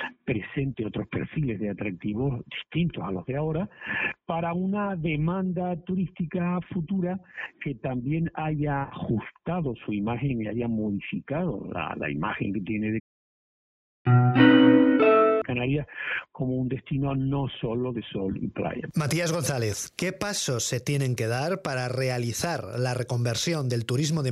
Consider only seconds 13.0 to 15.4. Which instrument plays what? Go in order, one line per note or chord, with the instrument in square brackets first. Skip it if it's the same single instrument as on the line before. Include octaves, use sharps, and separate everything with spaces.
[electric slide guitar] B2
C4 C#4 D#4 B4
A4 E5